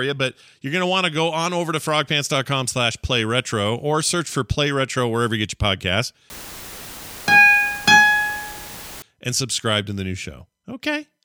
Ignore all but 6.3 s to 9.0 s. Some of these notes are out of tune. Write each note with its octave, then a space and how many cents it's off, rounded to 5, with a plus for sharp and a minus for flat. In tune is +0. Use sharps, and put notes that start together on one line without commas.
G#5 -20
G#5 +20